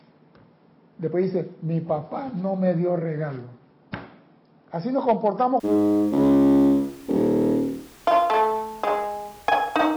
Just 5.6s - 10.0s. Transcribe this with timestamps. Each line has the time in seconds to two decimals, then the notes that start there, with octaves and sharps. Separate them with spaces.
5.63 G#2
6.12 C#2
7.08 D#1
8.07 F4
8.30 A3
8.83 G#3
9.48 G#5
9.76 D#4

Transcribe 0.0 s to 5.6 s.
Después dice, mi papá no me dio regalo. Así nos comportamos